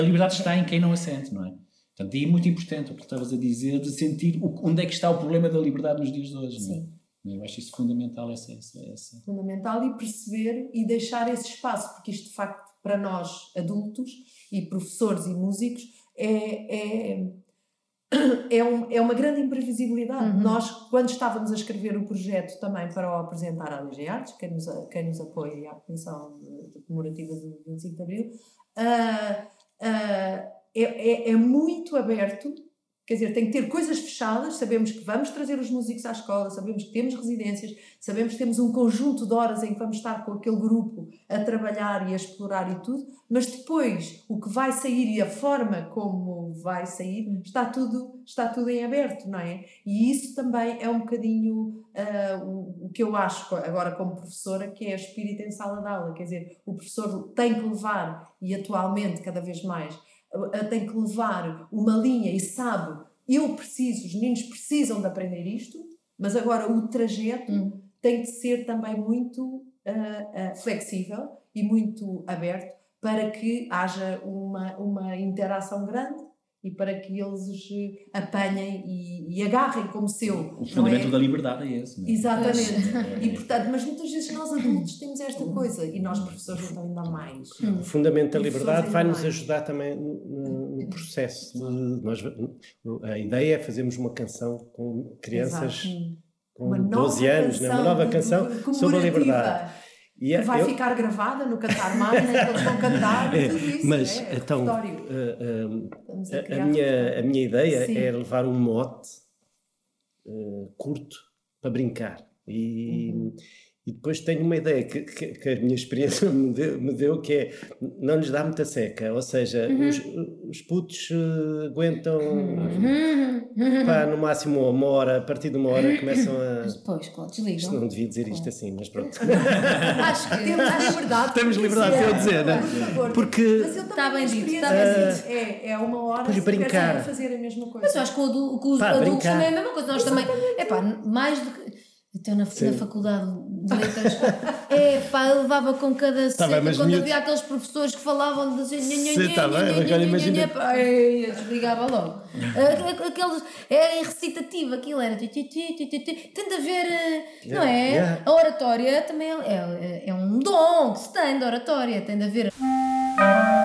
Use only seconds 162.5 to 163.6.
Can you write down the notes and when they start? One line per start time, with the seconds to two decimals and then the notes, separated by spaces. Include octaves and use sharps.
162.59 C4
163.18 G3 D#5 G5
163.34 A3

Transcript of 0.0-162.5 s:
a liberdade está em quem não a sente, não é? Portanto, e é muito importante o que estavas a dizer, de sentir o, onde é que está o problema da liberdade nos dias de hoje, Sim. não é? Eu acho isso fundamental, essa, essa, essa. Fundamental e perceber e deixar esse espaço, porque isto de facto para nós adultos e professores e músicos é, é é, um, é uma grande imprevisibilidade. Uhum. Nós, quando estávamos a escrever o projeto também para o apresentar à DG Artes, quem nos, quem nos apoia e à Comissão Comemorativa do 25 de Abril, uh, uh, é, é, é muito aberto Quer dizer, tem que ter coisas fechadas, sabemos que vamos trazer os músicos à escola, sabemos que temos residências, sabemos que temos um conjunto de horas em que vamos estar com aquele grupo a trabalhar e a explorar e tudo, mas depois o que vai sair e a forma como vai sair está tudo, está tudo em aberto, não é? E isso também é um bocadinho uh, o, o, que eu acho agora como professora, que é espírito em sala de aula, quer dizer, o professor tem que levar, e atualmente cada vez mais, tem que levar uma linha e sabe, eu preciso, os meninos precisam de aprender isto, mas agora o trajeto hum. tem que ser também muito uh, uh, flexível e muito aberto para que haja uma, uma interação grande e para que eles os eh, apanhem e, e agarrem como seu. O fundamento é? da liberdade é esse. Não é? Exatamente. É. E portanto, mas muitas vezes nós adultos temos esta coisa e nós professores então ainda mais. O fundamento da liberdade vai nos ajudar também no, no processo. De, nós, a ideia é fazermos uma canção com crianças Exato. com 12 anos, né? uma nova canção sobre a liberdade. E que vai eu... ficar gravada no Cantar Mais, né, que eles vão cantar, tudo isso. Mas, é, então, uh, uh, a, a, minha, a minha ideia Sim. é levar um mote uh, curto para brincar. E, uhum. E depois tenho uma ideia que, que, que a minha experiência me deu, me deu, que é não lhes dá muita seca, ou seja, uhum. os, os putos uh, aguentam uhum. pá, no máximo uma hora, a partir de uma hora começam a. Depois, claro, desligam. Isto não devia dizer isto assim, mas pronto. Acho que temos a liberdade. Temos liberdade para eu dizer, não é? Porque. Está bem dito, está bem dito. É, é uma hora para brincar. fazer a mesma coisa. Mas eu acho que o, que os pá, adultos brincar. também é a mesma coisa. Nós também. É pá, mais do que então na, na faculdade de letras, é pá, eu levava com cada tá seca, quando miúdos... havia aqueles professores que falavam de tá eu desligava logo. Aqueles, é recitativo, aquilo era tem de haver, não é? A oratória também é, é, um dom que se tem de oratória, tem de haver